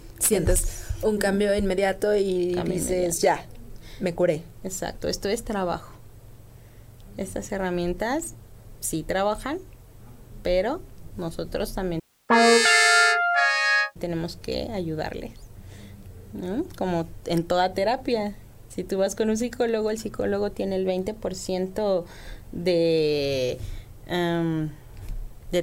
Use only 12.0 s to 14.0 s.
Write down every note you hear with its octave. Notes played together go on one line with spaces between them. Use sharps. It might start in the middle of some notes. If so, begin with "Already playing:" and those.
A#3 G#4 A4
F5
C#5 D#5 G#5